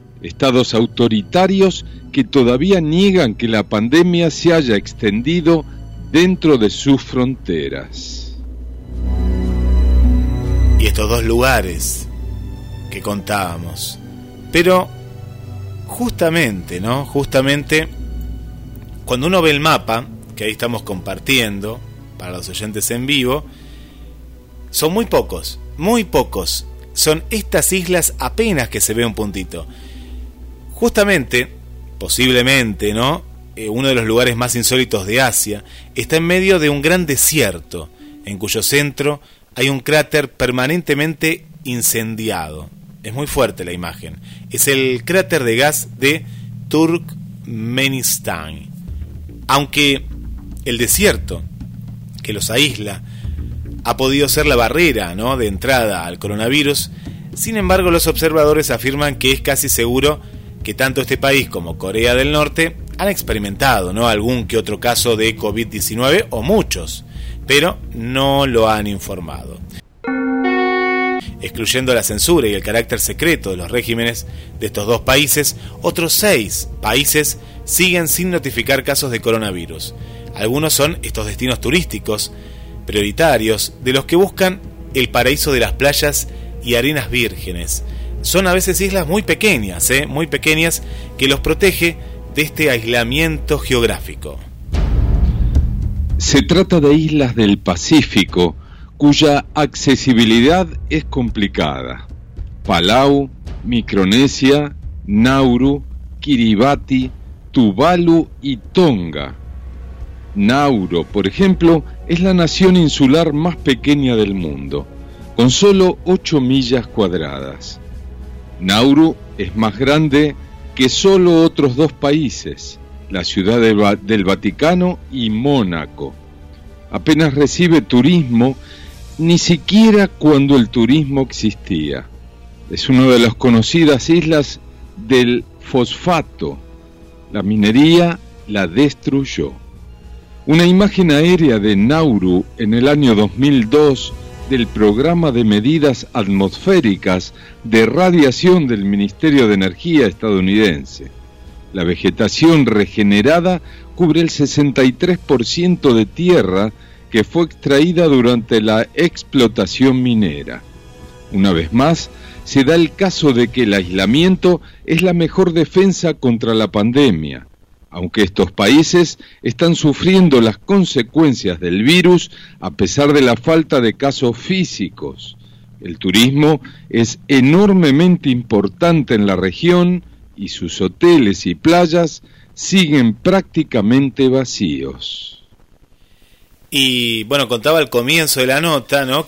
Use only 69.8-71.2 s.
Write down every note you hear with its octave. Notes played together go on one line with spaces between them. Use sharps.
C4 A#4
F#4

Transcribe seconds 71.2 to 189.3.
Excluyendo la censura y el carácter secreto de los regímenes de estos dos países, otros seis países siguen sin notificar casos de coronavirus. Algunos son estos destinos turísticos prioritarios de los que buscan el paraíso de las playas y arenas vírgenes. Son a veces islas muy pequeñas, ¿eh? muy pequeñas, que los protege de este aislamiento geográfico. Se trata de islas del Pacífico cuya accesibilidad es complicada. Palau, Micronesia, Nauru, Kiribati, Tuvalu y Tonga. Nauru, por ejemplo, es la nación insular más pequeña del mundo, con solo 8 millas cuadradas. Nauru es más grande que solo otros dos países, la ciudad del Vaticano y Mónaco. Apenas recibe turismo, ni siquiera cuando el turismo existía. Es una de las conocidas islas del fosfato. La minería la destruyó. Una imagen aérea de Nauru en el año 2002 del programa de medidas atmosféricas de radiación del Ministerio de Energía estadounidense. La vegetación regenerada cubre el 63% de tierra que fue extraída durante la explotación minera. Una vez más, se da el caso de que el aislamiento es la mejor defensa contra la pandemia aunque estos países están sufriendo las consecuencias del virus a pesar de la falta de casos físicos. El turismo es enormemente importante en la región y sus hoteles y playas siguen prácticamente vacíos. Y bueno, contaba al comienzo de la nota, ¿no?